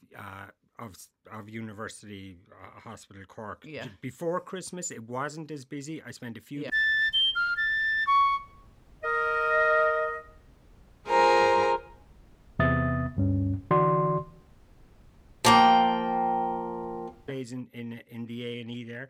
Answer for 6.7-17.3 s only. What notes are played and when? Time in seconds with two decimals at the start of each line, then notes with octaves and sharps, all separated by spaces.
6.72 A6
7.13 G7
7.35 F6
7.57 A6
8.07 C#6
9.04 A#4 D#5
11.08 F4 G#4 A#4 C5 G#5 A#5
12.59 E2 C3 B3 E5 D#6 A6
13.17 D2 G2 C#4
13.71 D3 E3 F#4 D5 C6
15.45 F3 A#3 G5